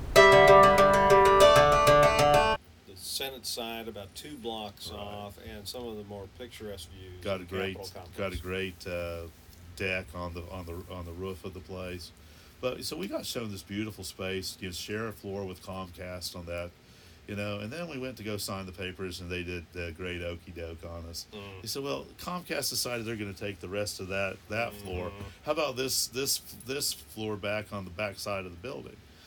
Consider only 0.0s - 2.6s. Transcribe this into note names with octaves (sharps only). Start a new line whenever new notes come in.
G3 E5
D3
G3
D3
G3
D3
G3
D3
A3 D5
D3
A3
D3
A3
D3
A3